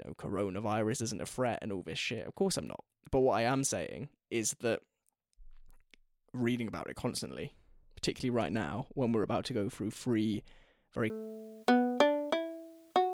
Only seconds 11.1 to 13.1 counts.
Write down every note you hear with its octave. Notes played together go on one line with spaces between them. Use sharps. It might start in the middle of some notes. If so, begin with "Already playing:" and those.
Already playing: A3
B3
D4
E4
F#4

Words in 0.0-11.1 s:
know, coronavirus isn't a threat and all this shit. Of course I'm not. But what I am saying is that reading about it constantly, particularly right now when we're about to go through three very